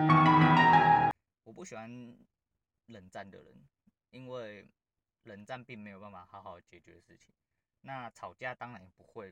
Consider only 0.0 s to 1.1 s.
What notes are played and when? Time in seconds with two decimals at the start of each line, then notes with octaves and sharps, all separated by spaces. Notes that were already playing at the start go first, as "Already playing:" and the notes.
Already playing: D#3
0.09 E2 C#6
0.25 D#3 B5
0.41 E2 B5
0.57 E1 A#5
0.73 E1 G#5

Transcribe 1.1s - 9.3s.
我不喜欢冷战的人，因为。冷战并没有办法好好解决事情，那吵架当然也不会。